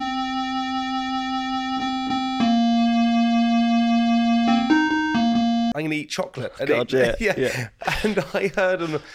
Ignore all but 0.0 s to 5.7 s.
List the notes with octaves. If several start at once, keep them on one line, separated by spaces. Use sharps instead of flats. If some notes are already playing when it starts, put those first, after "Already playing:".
Already playing: C4
C4
C4
A#3
C4
D#4
D#4
A#3
A#3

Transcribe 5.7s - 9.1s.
I'm gonna eat chocolate. at God, eight- yeah, yeah. And I heard on the